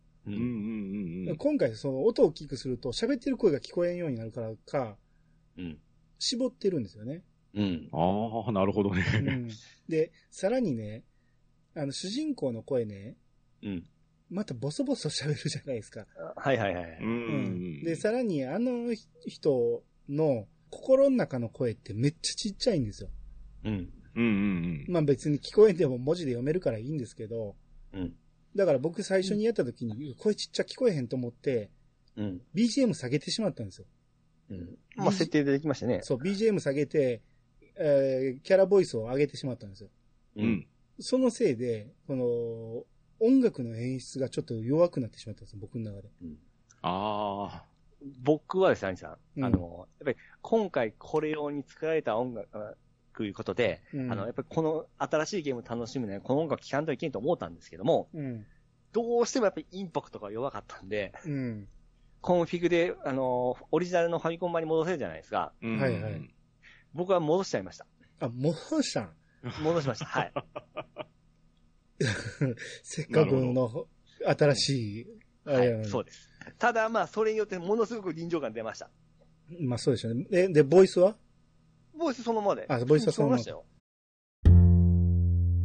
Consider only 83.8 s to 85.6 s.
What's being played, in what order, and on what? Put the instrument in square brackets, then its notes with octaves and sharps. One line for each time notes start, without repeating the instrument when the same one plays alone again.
[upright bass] F2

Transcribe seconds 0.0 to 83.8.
う。うんんうんうんうん。今回、その音を大きくすると、喋ってる声が聞こえんようになるからか、うん。絞ってるんですよね。うん。ああ、なるほどうね。ん。で、さらにね、あの、主人公の声ね、うん。またボソボソ喋るじゃないですか。はいはいはい。うんうん。で、さらにあの人の心の中の声ってめっちゃちっちゃいんですよ。うん。うんうんうん。まあ別に聞こえても文字で読めるからいいんですけど、うん。だから僕最初にやった時に声ちっちゃ聞こえへんと思って、うん。BGM 下げてしまったんですよ。うん。まあ、設定でできましたね。そう、BGM 下げて、えー、キャラボイスを上げてしまったんですよ。うう。ん。そのせいで、この、音楽の演出がちょっと弱くなってしまったんですよ、僕の中で。ああ。僕はですね、兄さん。うんあの、やっぱり今回これ用に作られた音楽、ということで、うんあの、やっぱりこの新しいゲームを楽しむにはこの音楽聴かんといけんと思ったんですけども、うん。どうしてもやっぱりインパクトが弱かったんで、うん。コンフィグで、あの、オリジナルのファミコン版に戻せるじゃないですか。うんはいはい。僕は戻しちゃいました。あ、戻したん？戻しました。はい。せっかくの新しい、はい。にそうです。ただまあ、それによってものすごく臨場感出ました。まあそうでしょうね。え、で、ボイスは？ボイスそのままで。あボイスはそのままましたよ。